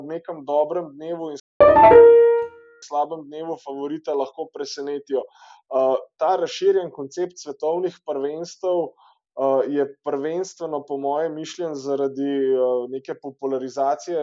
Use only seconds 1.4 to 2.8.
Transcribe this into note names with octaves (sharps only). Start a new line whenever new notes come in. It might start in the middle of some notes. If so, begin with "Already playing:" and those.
D5
D#5
A5
E5
A#4